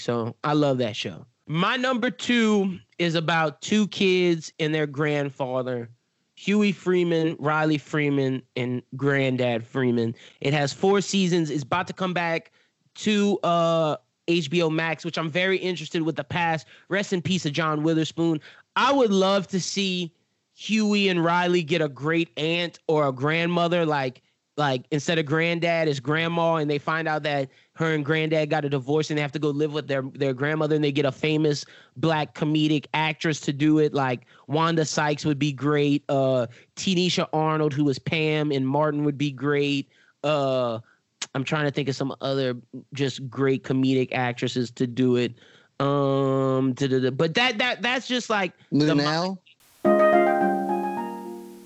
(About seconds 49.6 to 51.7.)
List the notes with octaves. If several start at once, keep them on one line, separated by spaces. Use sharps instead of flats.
G#3 C#4 F4 D#5
D#5
G#3 C#4 F4 F5
G5
G3 C#4 F4 G5
G3 C#4 F4 G#5
G#5
A#3 F4 A#5
A#3 F4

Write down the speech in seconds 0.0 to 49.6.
So I love that show. My number two is about two kids and their grandfather, Huey Freeman, Riley Freeman, and Granddad Freeman. It has four seasons. It's about to come back to uh HBO Max, which I'm very interested with the past. Rest in peace of John Witherspoon. I would love to see Huey and Riley get a great aunt or a grandmother, like like instead of granddad is grandma, and they find out that her and granddad got a divorce and they have to go live with their their grandmother, and they get a famous black comedic actress to do it. Like Wanda Sykes would be great. Uh, Tichina Arnold, who was Pam, and Martin would be great. Uh, I'm trying to think of some other just great comedic actresses to do it. Um, but that that that's just like the Luenell,